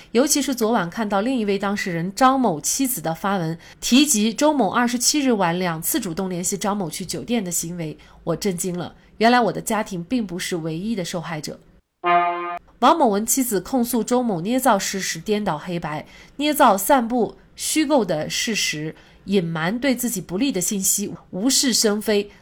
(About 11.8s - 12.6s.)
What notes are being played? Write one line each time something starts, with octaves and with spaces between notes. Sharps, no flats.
F3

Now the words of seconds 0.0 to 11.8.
尤其是昨晚看到另一位当事人张某妻子的发文，提及周某二十七日晚两次主动联系张某去酒店的行为，我震惊了。原来我的家庭并不是唯一的受害者。